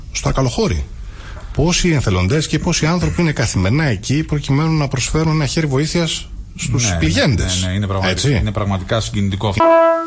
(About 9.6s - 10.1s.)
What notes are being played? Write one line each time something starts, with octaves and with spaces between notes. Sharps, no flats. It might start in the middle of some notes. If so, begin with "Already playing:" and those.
Already playing: E4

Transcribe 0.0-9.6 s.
στο Ακαλοχώρι. Πόσοι εθελοντές και πόσοι άνθρωποι είναι καθημερινά εκεί προκειμένου να προσφέρουν ένα χέρι βοήθειας στους Ναι, πληγέντες. Ναι, ναι, είναι, πραγματικά, είναι πραγματικά συγκινητικό αυτό.